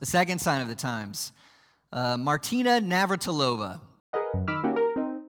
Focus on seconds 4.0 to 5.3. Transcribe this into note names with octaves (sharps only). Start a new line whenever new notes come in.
G#4 A#4 B4 D#5 F#5
F#2
D#3 B5 D6 E6 F6
A#3 C#4 D#4 F#4 G4
A#4
C4 D#4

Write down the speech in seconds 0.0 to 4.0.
A second sign of the times. Uh, Martina Navratilova,